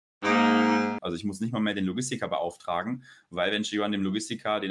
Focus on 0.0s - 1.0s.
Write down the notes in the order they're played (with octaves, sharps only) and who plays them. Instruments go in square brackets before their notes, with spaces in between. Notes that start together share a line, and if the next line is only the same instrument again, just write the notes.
[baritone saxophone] G#2 [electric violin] A#3 D#4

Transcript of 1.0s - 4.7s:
Also ich muss nicht mal mehr den Logistiker beauftragen, weil Venture One dem Logistiker, den